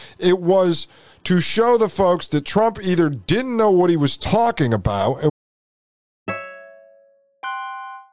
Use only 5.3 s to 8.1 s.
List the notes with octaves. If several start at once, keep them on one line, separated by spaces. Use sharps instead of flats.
C#5 E5
G5 C6 F#6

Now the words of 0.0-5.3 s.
It was to show the folks that Trump either didn't know what he was talking about and